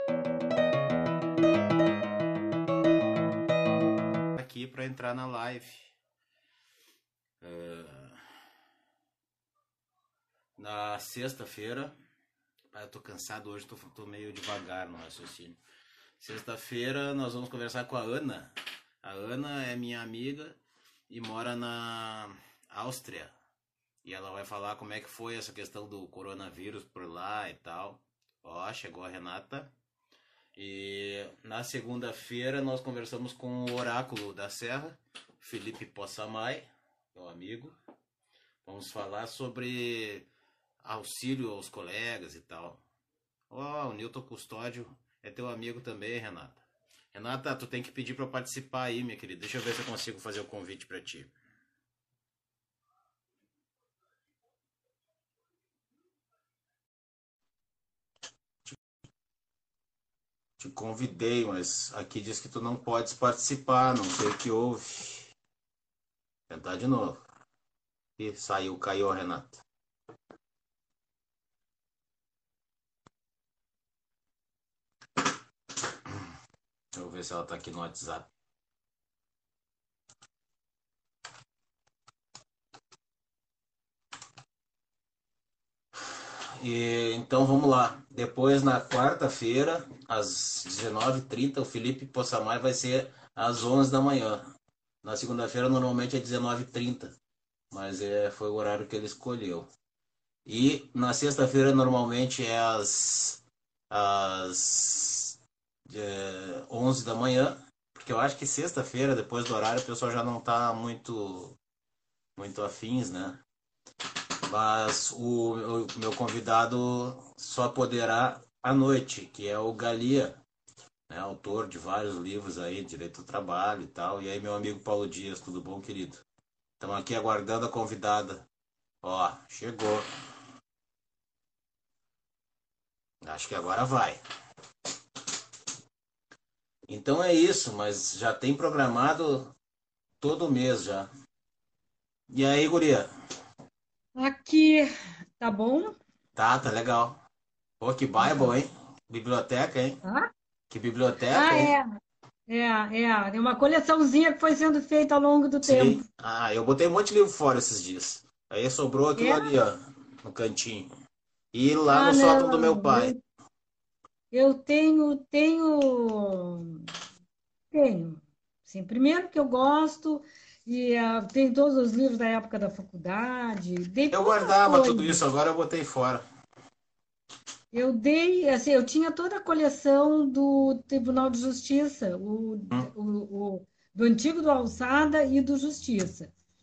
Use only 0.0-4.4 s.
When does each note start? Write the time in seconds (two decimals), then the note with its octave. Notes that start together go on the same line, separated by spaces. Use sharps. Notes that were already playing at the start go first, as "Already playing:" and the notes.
Already playing: C#5
0.08 E2
0.25 E2
0.40 E2
0.51 E5
0.57 E2 D#5
0.73 C#3
0.90 E2
1.06 E3
1.22 E3
1.38 E3
1.43 D#5
1.54 G#2 E5
1.70 E3
1.79 D#5
1.86 G#2
2.03 G#2
2.20 E3
2.35 G#2
2.52 E3
2.68 E3 C#5
2.84 E3 D#5
3.01 A2
3.16 E3
3.32 E3
3.48 E3 D#5
3.65 A2
3.80 A2
3.98 E3
4.14 E3